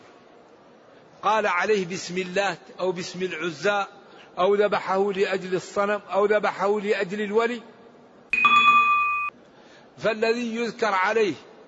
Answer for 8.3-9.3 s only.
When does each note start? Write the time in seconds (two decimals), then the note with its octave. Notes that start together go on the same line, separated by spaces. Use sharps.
8.33 D#7
8.45 D6
8.56 D#7
8.68 D6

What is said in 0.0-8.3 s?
قال عليه بسم الله أو بسم العزى أو ذبحه لأجل الصنم أو ذبحه لأجل الولي.